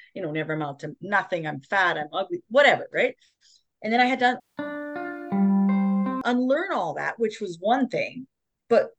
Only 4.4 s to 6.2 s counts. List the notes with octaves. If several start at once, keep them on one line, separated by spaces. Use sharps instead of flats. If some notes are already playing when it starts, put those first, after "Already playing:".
D4
F4
G3
C5
C4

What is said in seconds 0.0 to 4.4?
you know never amount to nothing i'm fat i'm ugly whatever right and then i had to